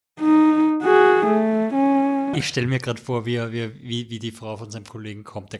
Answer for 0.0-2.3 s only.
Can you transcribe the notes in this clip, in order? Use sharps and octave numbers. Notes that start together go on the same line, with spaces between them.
D#4
F#4 G#4
A3
C#4